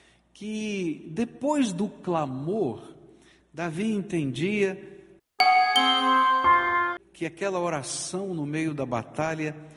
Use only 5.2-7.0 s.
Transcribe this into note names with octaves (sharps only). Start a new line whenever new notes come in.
G#4 F#5
C4 G7
C5
F4 C6